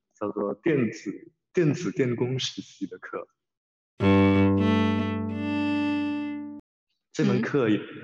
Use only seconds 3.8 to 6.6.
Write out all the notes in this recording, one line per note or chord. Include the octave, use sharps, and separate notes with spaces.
G2
A3
D4